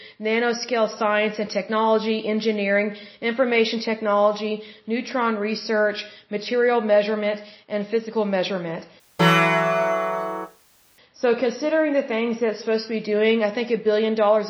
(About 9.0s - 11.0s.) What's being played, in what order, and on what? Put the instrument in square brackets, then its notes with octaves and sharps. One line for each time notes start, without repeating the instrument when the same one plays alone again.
[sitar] E3 F#3 A4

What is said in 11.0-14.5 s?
So considering the things that it's supposed to be doing, I think a billion dollars